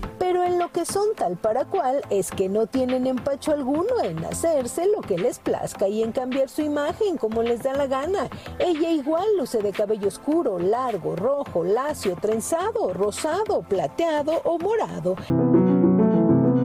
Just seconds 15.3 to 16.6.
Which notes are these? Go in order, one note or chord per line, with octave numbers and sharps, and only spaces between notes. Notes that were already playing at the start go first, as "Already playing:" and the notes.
Already playing: C3 E3
B3
F#3
C#4
F#3
A3
E3
C3
B3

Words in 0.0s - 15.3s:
Pero en lo que son tal para cual es que no tienen empacho alguno en hacerse lo que les plazca y en cambiar su imagen como les da la gana. Ella igual luce de cabello oscuro, largo, rojo, lacio, trenzado, rosado, plateado o morado.